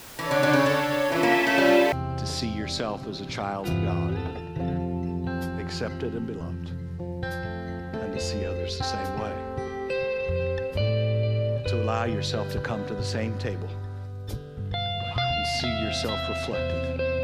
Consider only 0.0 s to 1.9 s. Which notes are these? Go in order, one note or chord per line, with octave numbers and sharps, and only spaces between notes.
E3 D4 A4 C#5
D3
D3
C#3
D3
E3 C#4 F4 A4 E5
A#3
A3
G3